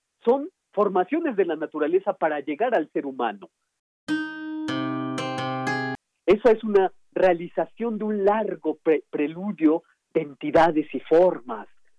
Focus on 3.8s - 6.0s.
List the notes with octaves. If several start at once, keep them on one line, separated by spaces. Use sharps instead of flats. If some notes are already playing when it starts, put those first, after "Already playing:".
D#4
C3
C4
C3
G#4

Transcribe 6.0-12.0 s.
Esa es una realización de un largo preludio de entidades y formas.